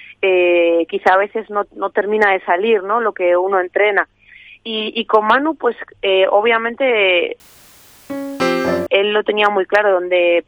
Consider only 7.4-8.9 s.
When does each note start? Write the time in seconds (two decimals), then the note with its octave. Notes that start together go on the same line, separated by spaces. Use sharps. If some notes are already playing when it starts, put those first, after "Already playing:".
8.10 C#4
8.40 F3 C4 G4 C5 E6
8.64 F#2 F3 D5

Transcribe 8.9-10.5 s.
él lo tenía muy claro donde